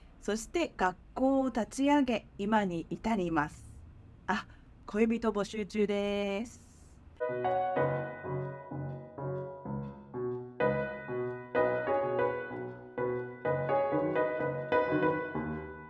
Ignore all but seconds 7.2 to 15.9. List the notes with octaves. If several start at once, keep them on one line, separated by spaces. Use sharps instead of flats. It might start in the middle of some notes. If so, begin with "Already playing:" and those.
Already playing: B4 D#5
B2
C#5 F#5
F#1 B4 D#5
F#2 C#3
F#1
F#2 C#3
C#2
B2
C#2 B4 D#5
B2
B1 B4 D#5
G#4 C#5
B2
B4
B1
B2 B4
F#1 B4 D#5
G#4 C#5
D#3 B4
F#2
B4 D#5
F#1 B4 D#5
B4 D#5
F#2 D#3
B4
D#2